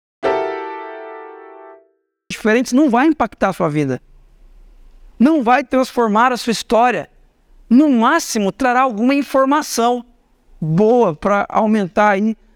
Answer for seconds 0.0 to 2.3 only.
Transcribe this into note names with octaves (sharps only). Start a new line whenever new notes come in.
E4 F#4 G4 A4 A#4 E5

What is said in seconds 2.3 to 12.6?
diferentes não vai impactar a sua vida. Não vai transformar a sua história. No máximo, trará alguma informação boa para aumentar aí